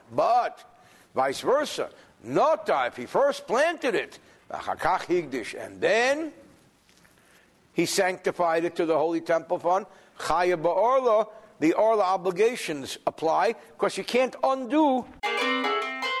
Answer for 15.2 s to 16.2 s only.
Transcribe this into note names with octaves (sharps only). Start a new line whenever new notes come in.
A#3 D#4 G#4
C4 F#4 B4 D5
E4 F#4 G#4 A4
C4
B4 C5 C6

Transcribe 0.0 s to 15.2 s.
But vice versa, nota, if he first planted it, and then he sanctified it to the Holy Temple Fund, chaya orla, the orla obligations apply, because you can't undo